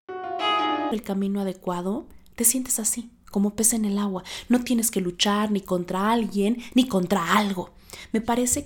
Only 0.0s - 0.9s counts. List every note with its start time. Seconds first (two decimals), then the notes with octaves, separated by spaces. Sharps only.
0.09 F#4
0.24 F4
0.39 E4 G#4
0.49 E4
0.59 D#4
0.69 D4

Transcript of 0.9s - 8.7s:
el camino adecuado, te sientes así, como pez en el agua. No tienes que luchar ni contra alguien ni contra algo. Me parece